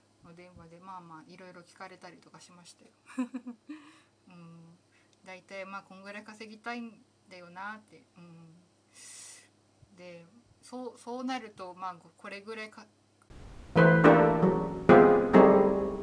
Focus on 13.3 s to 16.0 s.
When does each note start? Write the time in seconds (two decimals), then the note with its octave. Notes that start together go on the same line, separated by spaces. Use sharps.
13.76 E3 A3 B4 C5
14.04 A3 A#3 D4 E4 G4 A4
14.42 F#3
14.89 G#3 B3 C4 F4 G4 G#4
15.33 F#3 G3 A3 C4 D#4 G#4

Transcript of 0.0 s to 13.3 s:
の電話でまあまあいろいろ聞かれたりとかしましたよ。うん。大体まあこんぐらい稼ぎたいんだよなって、うん、でそうそうなるとまあこれぐらいか